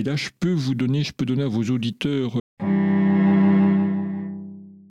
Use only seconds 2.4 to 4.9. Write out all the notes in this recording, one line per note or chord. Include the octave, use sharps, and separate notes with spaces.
G2 E3